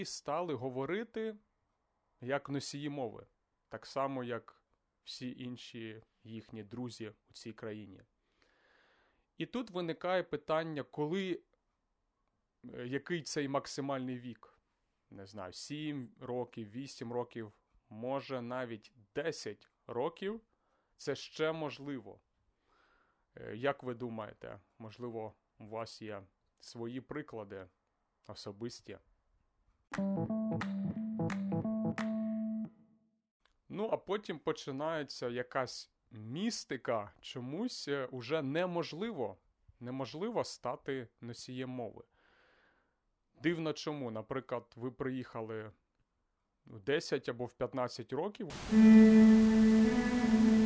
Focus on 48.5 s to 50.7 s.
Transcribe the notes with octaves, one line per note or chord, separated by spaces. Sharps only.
A3
A3
B3
A3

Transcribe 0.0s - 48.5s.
стали говорити як носії мови, так само, як всі інші їхні друзі у цій країні. І тут виникає питання, коли е, який цей максимальний вік? Не знаю, 7 років, 8 років, може навіть 10 років це ще можливо. Е, як ви думаєте, можливо, у вас є свої приклади особисті? Ну, а потім починається якась містика, чомусь е, уже неможливо, неможливо стати носієм мови. Дивно чому, наприклад, ви приїхали в 10 або в 15 років